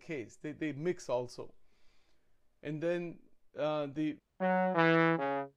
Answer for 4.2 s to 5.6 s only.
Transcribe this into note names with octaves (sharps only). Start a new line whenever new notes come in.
F#3
E3
C#3